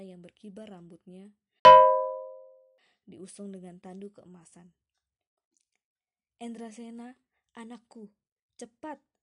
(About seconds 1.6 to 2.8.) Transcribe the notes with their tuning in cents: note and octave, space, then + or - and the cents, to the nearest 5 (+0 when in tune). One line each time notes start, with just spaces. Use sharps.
C5 +0 D#5 +0 B5 +10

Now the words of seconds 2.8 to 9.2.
diusung dengan tandu keemasan. Endrasena, anakku, cepat,